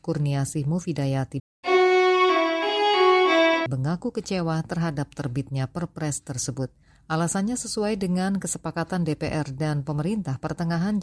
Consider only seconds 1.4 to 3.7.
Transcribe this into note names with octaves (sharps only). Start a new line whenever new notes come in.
F#4
E4
G#4
F#4
E4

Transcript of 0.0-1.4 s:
Kurniasih Mufidayati